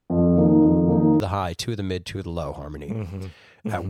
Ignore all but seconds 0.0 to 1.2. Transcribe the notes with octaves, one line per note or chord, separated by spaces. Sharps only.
F2
D#3 A#3 D#4
F2
D#3 A#3 D#4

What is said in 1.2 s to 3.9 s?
the high, two of the mid, two of the low harmony. Mhm, At mhm.